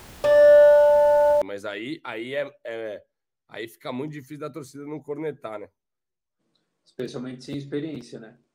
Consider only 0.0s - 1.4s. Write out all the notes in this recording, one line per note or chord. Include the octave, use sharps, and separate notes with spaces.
D4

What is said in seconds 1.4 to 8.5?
Mas aí, aí é, é aí fica muito difícil da torcida não cornetar, né? Especialmente sem experiência, né?